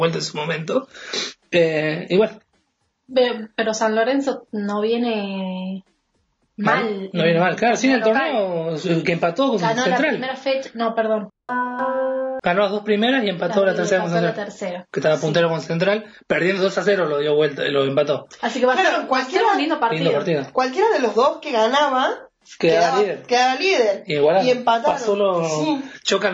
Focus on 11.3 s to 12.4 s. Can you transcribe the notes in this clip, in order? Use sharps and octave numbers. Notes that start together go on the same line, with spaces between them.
B3
C4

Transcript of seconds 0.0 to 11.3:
vuelta en su momento. Eh, y bueno, pero San Lorenzo no viene mal. no viene mal. Claro, sí, en el local. torneo que empató con Ganó la Central. primera fecha, no, perdón.